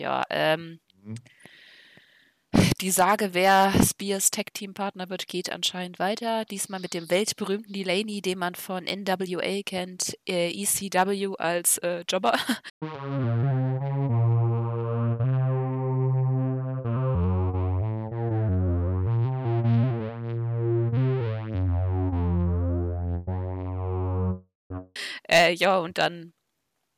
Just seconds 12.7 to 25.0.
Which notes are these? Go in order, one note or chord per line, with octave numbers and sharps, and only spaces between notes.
D#3
C#3
C3
A#2
C#3
C3
C#3
A#2
A#2
C3
A#2
C3
F2
F#2
F#2
A2
A#2
A2
F#2
F2
F#2
A#2
C3
A#2
A#2
C3
A#2
A2
A#2
A#2
C3
A#2
A2
F#2
F2
F#2
F2
F#2
F#2